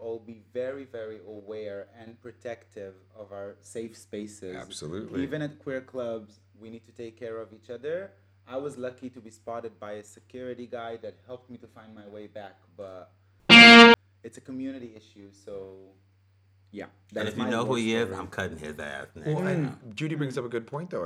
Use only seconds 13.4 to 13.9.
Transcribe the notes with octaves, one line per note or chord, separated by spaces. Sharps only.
A#3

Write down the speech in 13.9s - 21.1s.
it's a community issue, so yeah. And if you know who he is. I'm cutting his ass next. Well, and Judy brings up a good point, though.